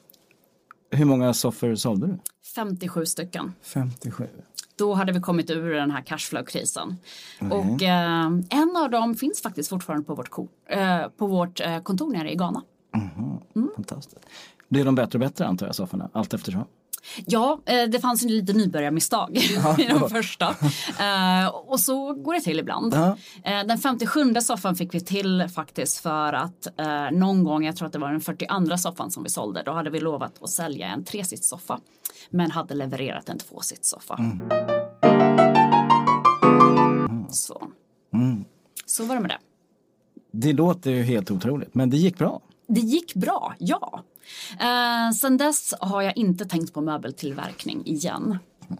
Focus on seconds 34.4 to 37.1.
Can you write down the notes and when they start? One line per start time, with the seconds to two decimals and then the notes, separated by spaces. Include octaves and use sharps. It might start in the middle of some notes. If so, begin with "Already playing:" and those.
Already playing: A#2 F#3 A3
34.51 D#5
34.68 D5
35.03 D3 G3 A#3 D#5 F5
35.20 E5 F#5
35.38 E5 F#5
35.55 G5 A5
35.72 G#5 A#5
35.90 A#5 C6
36.07 B5 C#6
36.25 C6 D6
36.42 D3 F3 G#3 B3 C#6 D#6
36.60 C6 D6
36.77 A5 B5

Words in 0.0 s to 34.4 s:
Hur många soffor sålde du? 57 stycken. 57. Då hade vi kommit ur den här cashflow-krisen. Och eh, en av dem finns faktiskt fortfarande på vårt, ko- eh, på vårt eh, kontor nere i Ghana. Fantastiskt. Blir de bättre och bättre antar jag, sofforna, allt eftersom? Ja, eh, det fanns en lite nybörjarmisstag i de första. Eh, och så går det till ibland. Eh, den 57 soffan fick vi till faktiskt för att någon gång, jag tror att det var den 42 soffan som vi sålde, då hade vi lovat att sälja en tresitssoffa. Men hade levererat en tvåsitssoffa.